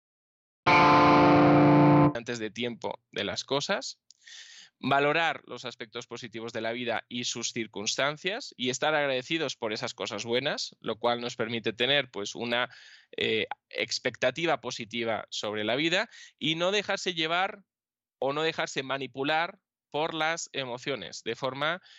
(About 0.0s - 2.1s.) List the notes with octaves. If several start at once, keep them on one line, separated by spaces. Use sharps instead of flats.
D3 F3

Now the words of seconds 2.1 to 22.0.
antes de tiempo de las cosas valorar los aspectos positivos de la vida y sus circunstancias y estar agradecidos por esas cosas buenas, lo cual nos permite tener pues una eh, expectativa positiva sobre la vida y no dejarse llevar o no dejarse manipular por las emociones, de forma